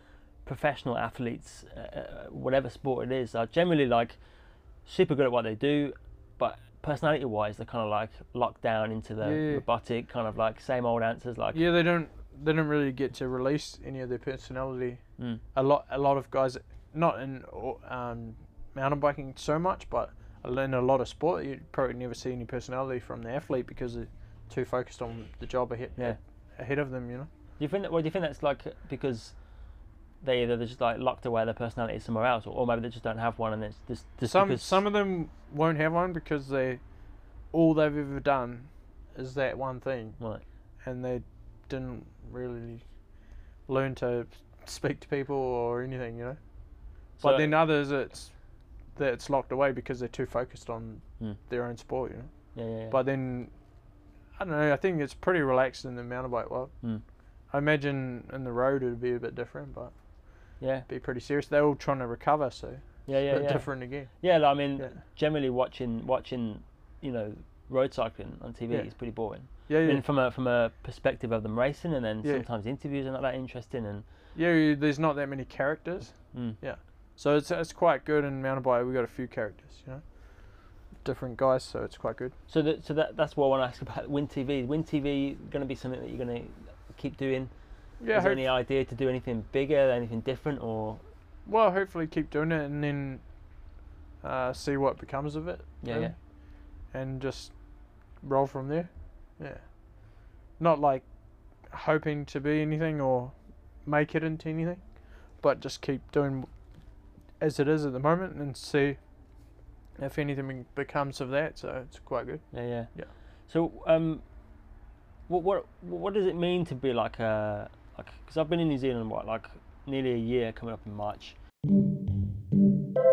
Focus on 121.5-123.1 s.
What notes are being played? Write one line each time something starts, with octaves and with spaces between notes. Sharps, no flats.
D3 G3
G2
D3 G3
C5 E5